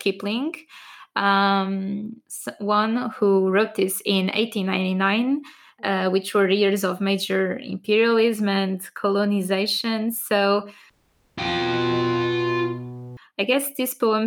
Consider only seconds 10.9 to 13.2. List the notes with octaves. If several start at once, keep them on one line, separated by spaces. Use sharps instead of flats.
B2 F4 G5